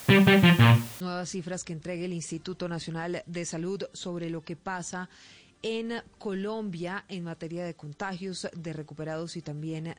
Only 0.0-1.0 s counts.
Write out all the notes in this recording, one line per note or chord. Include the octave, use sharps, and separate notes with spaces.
G3
G3
F3
A#2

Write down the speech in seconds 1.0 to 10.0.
nuevas cifras que entregue el Instituto Nacional de Salud sobre lo que pasa en Colombia en materia de contagios, de recuperados y también